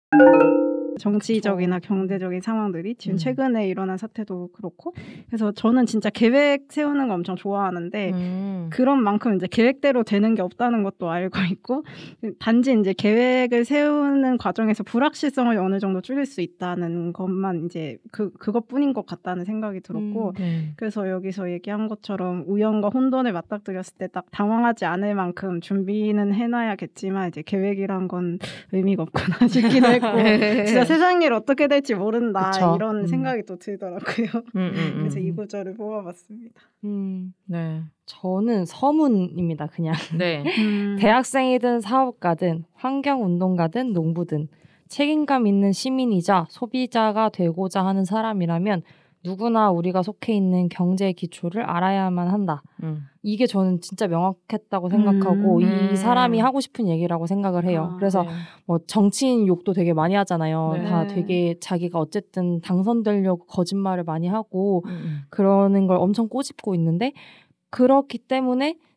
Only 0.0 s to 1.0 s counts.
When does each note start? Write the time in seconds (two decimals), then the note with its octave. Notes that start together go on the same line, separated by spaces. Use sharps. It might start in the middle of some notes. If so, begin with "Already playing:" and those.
0.13 D4
0.19 C5
0.26 E4
0.33 A#4
0.40 B4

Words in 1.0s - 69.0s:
정치적이나 경제적인 상황들이 지금 음. 최근에 일어난 사태도 그렇고. 그래서 저는 진짜 계획 세우는 거 엄청 좋아하는데 음. 그런 만큼 이제 계획대로 되는 게 없다는 것도 알고 있고 단지 이제 계획을 세우는 과정에서 불확실성을 어느 정도 줄일 수 있다는 것만 이제 그 그것뿐인 것 같다는 생각이 들었고 음. 네. 그래서 여기서 얘기한 것처럼 우연과 혼돈을 맞닥뜨렸을 때 딱 당황하지 않을 만큼 준비는 해놔야겠지만 이제 계획이란 건 의미가 없구나 싶기도 했고 진짜 세상 일 어떻게 될지 모른다 그쵸. 이런 음. 생각이 또 들더라고요. 음, 음, 음. 그래서 이 구절을 뽑아봤습니다. 음. 네. 저는 서문입니다. 그냥 네. 음. 대학생이든 사업가든 환경운동가든 농부든 책임감 있는 시민이자 소비자가 되고자 하는 사람이라면 누구나 우리가 속해 있는 경제의 기초를 알아야만 한다. 음. 이게 저는 진짜 명확했다고 생각하고 음. 이 사람이 하고 싶은 얘기라고 생각을 해요. 아, 그래서 네. 뭐 정치인 욕도 되게 많이 하잖아요. 네. 다 되게 자기가 어쨌든 당선되려고 거짓말을 많이 하고 음, 음. 그러는 걸 엄청 꼬집고 있는데 그렇기 때문에